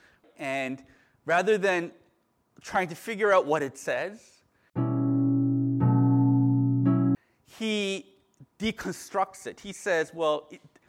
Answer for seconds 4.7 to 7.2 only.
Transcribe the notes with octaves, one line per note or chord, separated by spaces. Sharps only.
B2 G3 C#4 E4
B2 F#3 A3 C#4
F#3 C#4 E4